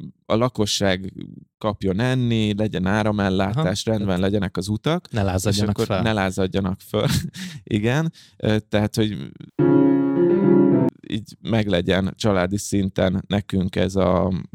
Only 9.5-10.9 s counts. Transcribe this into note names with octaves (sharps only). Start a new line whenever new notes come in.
C#3 F3
F3
G3
C#3 F3
C3 E3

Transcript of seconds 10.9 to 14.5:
így meglegyen családi szinten nekünk ez a,